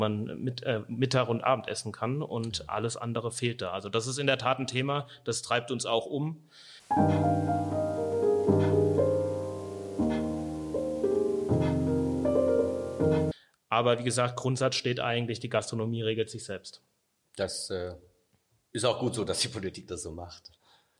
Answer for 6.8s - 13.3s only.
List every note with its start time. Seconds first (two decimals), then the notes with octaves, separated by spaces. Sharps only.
6.91 G#5
6.96 G2 D#3 G5
7.22 F5
7.47 F5
7.72 D#5
7.97 A#4
8.12 A#4
8.22 G#4
8.47 G2 D#3 G4
8.72 G#4
8.98 C5
9.99 D#2 D#3
10.74 C5
11.03 G4
11.11 G#4
11.49 F2 C3 D#3
11.87 A#4
12.25 D5
12.35 C5
12.48 A#4
12.59 C5
13.00 F2 D#3 A#4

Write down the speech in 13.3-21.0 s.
Aber wie gesagt, Grundsatz steht eigentlich, die Gastronomie regelt sich selbst. Das äh, ist auch gut so, dass die Politik das so macht.